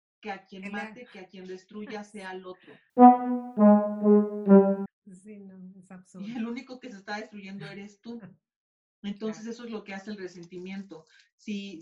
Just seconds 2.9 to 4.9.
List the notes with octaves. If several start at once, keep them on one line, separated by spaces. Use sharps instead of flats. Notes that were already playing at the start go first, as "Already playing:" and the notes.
B3
G#3
G#3
G3